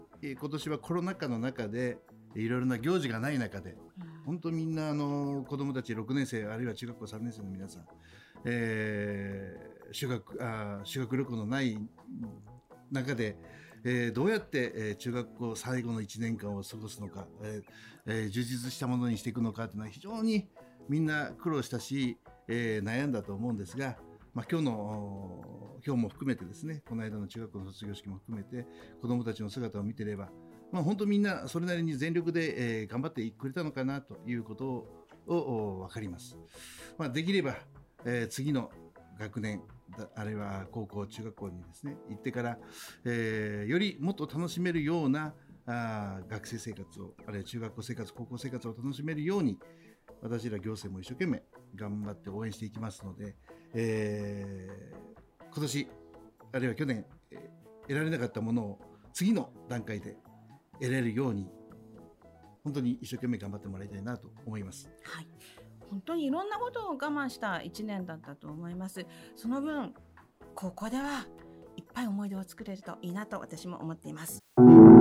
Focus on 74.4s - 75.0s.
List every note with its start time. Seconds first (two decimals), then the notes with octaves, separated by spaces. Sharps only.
74.57 B2
74.67 E3
74.76 A2
74.85 B2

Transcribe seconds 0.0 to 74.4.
えー今年はコロナ禍の中でいろいろな行事がない中で 本当みんなあの子供たち6年生あるいは中学校3年生の皆さん、えー修学あー修学旅行のない中で、えーどうやって、えー中学校最後の1年間を過ごすのか、えー えー充実したものにしていくのかというのは非常にみんな苦労したし、えー悩んだと思うんですが、まあ、今日の今日も含めてですねこの間の中学校の卒業式も含めて子どもたちの姿を見てれば、まあ、本当みんなそれなりに全力で、えー頑張ってくれたのかなということを分かります。まあ、できれば、えー次の学年あるいは高校中学校にですね行ってから、えーよりもっと楽しめるようなあ学生生活をあるいは中学校生活高校生活を楽しめるように私ら行政も一生懸命頑張って応援していきますので、えー今年あるいは去年、え得られなかったものを次の段階で得られるように本当に一生懸命頑張ってもらいたいなと思います。はい。本当にいろんなことを我慢した1年だったと思います。その分、ここではぱい思い出を作れるといいなと私も思っています。